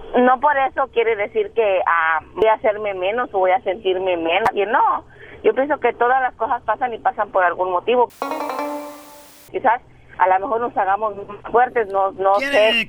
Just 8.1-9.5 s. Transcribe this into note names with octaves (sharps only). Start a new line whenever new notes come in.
C#4
D#4
D4
C4
D4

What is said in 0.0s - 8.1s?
no por eso quiere decir que ah, voy a hacerme menos o voy a sentirme menos. Y no, yo pienso que todas las cosas pasan y pasan por algún motivo.